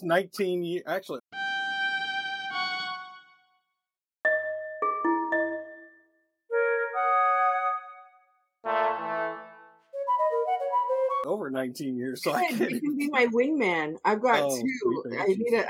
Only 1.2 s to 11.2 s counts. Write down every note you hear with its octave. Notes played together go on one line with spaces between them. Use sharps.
G5
F#5 C#6
D#5
G#4
E4
D#5
A#4 C#5
C#5 F#5 D#6
A#2 A3
E3 A3
C#5
B5
D#5
A#4
F#5
C#5
B5
C5
C#6